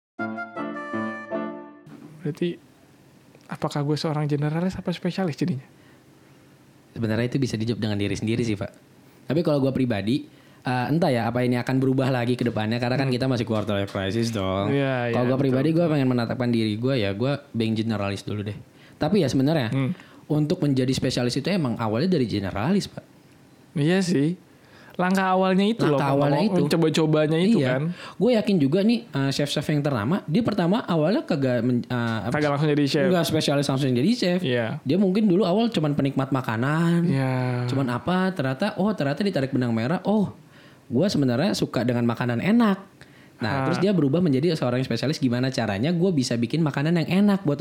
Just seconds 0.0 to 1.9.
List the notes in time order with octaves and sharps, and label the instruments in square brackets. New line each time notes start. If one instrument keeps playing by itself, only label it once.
[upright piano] A2 [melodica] F5
[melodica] F5
[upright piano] F3 A3 D4 [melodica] E5
[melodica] D5
[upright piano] A2
F3 A3 D4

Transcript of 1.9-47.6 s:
Berarti apakah gue seorang generalis apa spesialis jadinya? Sebenarnya itu bisa dijawab dengan diri sendiri sih pak. Tapi kalau gue pribadi, eh, entah ya apa ini akan berubah lagi ke depannya karena kan kita masih quarter life crisis dong. Hmm. Iya, kalau iya, gue pribadi gue pengen menetapkan diri gue ya gue being generalis dulu deh. Tapi ya sebenarnya Hmm. untuk menjadi spesialis itu emang awalnya dari generalis pak. Iya sih. Langkah awalnya itu loh. Langkah awalnya ngomong- itu. Coba-cobanya itu kan. Gue yakin juga nih eh, chef-chef yang ternama, dia pertama awalnya kagak men- eh, apa- Kagak langsung jadi chef. Enggak spesialis langsung jadi chef. Iya. Dia mungkin dulu awal cuman penikmat makanan. Iya. Cuman apa ternyata oh ternyata ditarik benang merah. Oh, gue sebenarnya suka dengan makanan enak. Nah, Ah. terus dia berubah menjadi seorang spesialis gimana caranya gue bisa bikin makanan yang enak buat